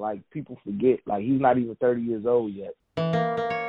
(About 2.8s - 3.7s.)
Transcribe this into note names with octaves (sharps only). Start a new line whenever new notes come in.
E3
A#3
A#3
C#5